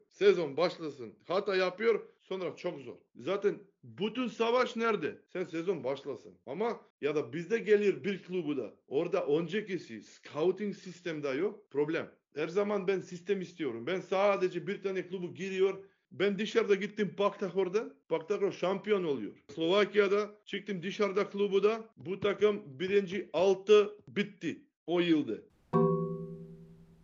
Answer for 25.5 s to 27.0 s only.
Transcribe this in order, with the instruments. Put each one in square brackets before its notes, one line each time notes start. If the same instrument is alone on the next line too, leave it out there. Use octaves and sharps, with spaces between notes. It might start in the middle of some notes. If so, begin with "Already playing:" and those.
[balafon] E3 F3 A#3 F#4 G4 C#6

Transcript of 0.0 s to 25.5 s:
Sezon başlasın. Hata yapıyor. Sonra çok zor. Zaten bütün savaş nerede? Sen sezon başlasın. Ama ya da bizde gelir bir klubu da. Orada öncekisi scouting sistemde yok. Problem. Her zaman ben sistem istiyorum. Ben sadece bir tane klubu giriyor. Ben dışarıda gittim Paktakor'da. Paktakor şampiyon oluyor. Slovakya'da çıktım dışarıda klubu da. Bu takım birinci altı bitti o yılda.